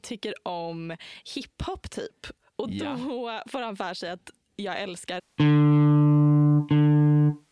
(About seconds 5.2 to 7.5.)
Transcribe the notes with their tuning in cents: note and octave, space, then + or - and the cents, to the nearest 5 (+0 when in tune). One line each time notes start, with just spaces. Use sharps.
D3 +15
D3 +25